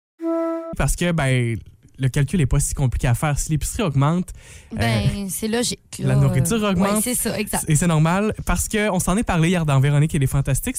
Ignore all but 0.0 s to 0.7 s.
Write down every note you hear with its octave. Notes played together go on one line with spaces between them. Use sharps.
E4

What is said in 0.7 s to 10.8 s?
Parce que, ben, le calcul n'est pas si compliqué à faire. Si l'épicerie augmente, euh, Ben, c'est logique. la nourriture augmente. Oui, c'est ça, exact. et c'est normal parce qu'on s'en est parlé hier dans Véronique et les Fantastiques.